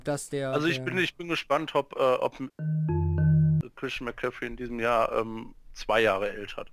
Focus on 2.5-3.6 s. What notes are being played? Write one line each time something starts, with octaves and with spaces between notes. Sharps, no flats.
D#3
F2
D#3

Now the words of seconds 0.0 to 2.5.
das der. Also ich der, bin, ich bin gespannt, ob, äh, ob